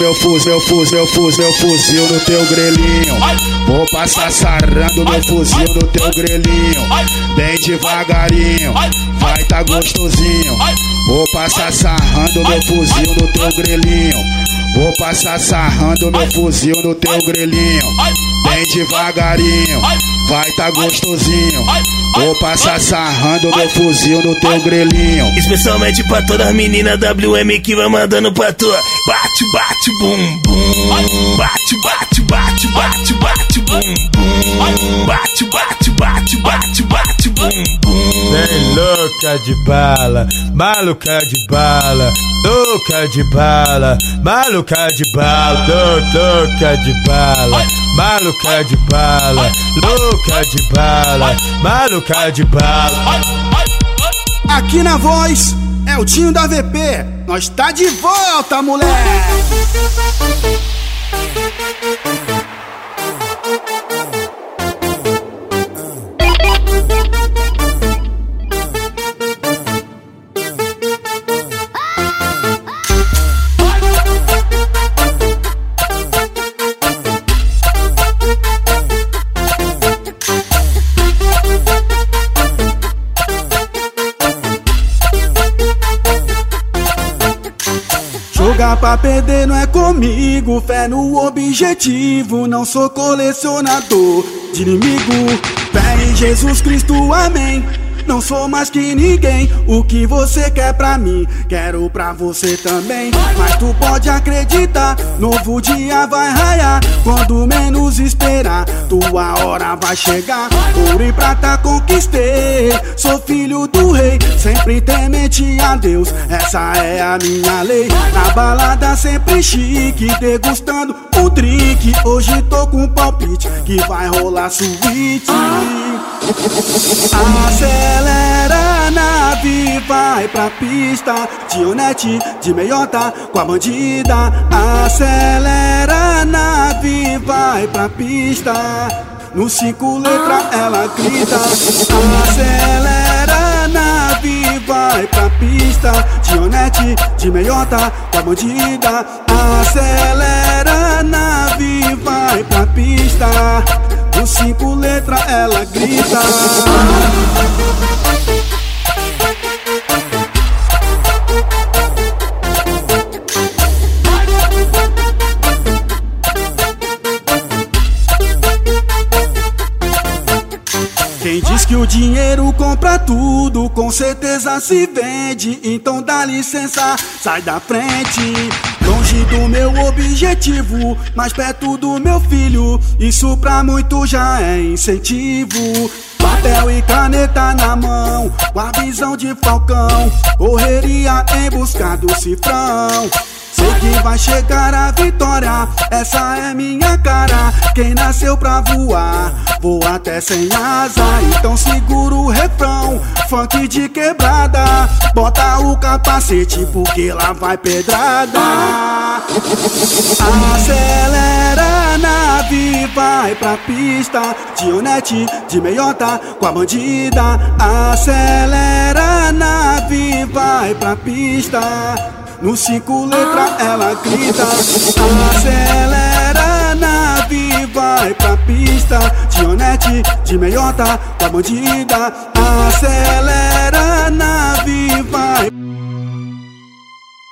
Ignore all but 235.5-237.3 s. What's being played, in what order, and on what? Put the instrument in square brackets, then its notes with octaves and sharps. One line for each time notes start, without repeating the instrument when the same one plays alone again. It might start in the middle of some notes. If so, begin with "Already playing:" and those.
Already playing: [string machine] B2 B3
C6
D6
B5
C6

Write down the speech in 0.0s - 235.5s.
meu fuzil, meu fuzil, meu fuzil, meu fuzil no teu grelhinho. Vou passar sarrando meu fuzil no teu grelhinho. Bem devagarinho, vai tá gostosinho. Vou passar sarrando meu fuzil no teu grelhinho. Vou passar sarrando meu fuzil no teu grelhinho. Bem devagarinho, vai tá gostosinho. Vou passar sarrando meu fuzil no teu grelhinho. Especialmente pra todas as meninas WM que vai mandando pra tu. Bate, bate, bum, bum. Bate, bate, bate, bate, bate, bum, bum. Bate, bate, bate, bate, bate, bum, bum. Vem louca de bala, maluca de bala, louca de bala, maluca de bala, lou- louca de bala, maluca de bala, louca de bala, maluca de bala. Aqui na voz é o Tinho da VP. Nós tá de volta, moleque. Jogar pra perder não é comigo, fé no objetivo. Não sou colecionador de inimigo. Fé em Jesus Cristo, amém. Não sou mais que ninguém. O que você quer pra mim, quero pra você também. Mas tu pode acreditar, novo dia vai raiar. Quando menos esperar, tua hora vai chegar. Ouro e prata conquistei. Sou filho do rei, sempre temente a Deus. Essa é a minha lei. Na balada sempre chique, degustando o drink. Hoje tô com um palpite que vai rolar suíte. Acelera nave, vai pra pista. Dionete de meiota com a bandida. Acelera nave, vai pra pista. No cinco letra ela grita. Acelera nave, vai pra pista. Dionete de meiota com a bandida. Acelera nave, vai pra pista. No cinco letra ela grita. Quem diz que o dinheiro compra tudo, com certeza se vende. Então dá licença, sai da frente. Longe do meu objetivo, mais perto do meu filho. Isso pra muito já é incentivo. Papel e caneta na mão, com a visão de falcão. Correria em busca do cifrão. Sei que vai chegar a vitória, essa é minha cara. Quem nasceu pra voar, voa até sem asa. Então segura o refrão, funk de quebrada. Bota o capacete, porque lá vai pedrada. Acelera nave, vai pra pista. Dionete de meiota com a bandida. Acelera a nave, vai pra pista. No cinco letra ela grita Acelera nave, vai pra pista Dionete de meiota com a bandida. Acelera nave, vai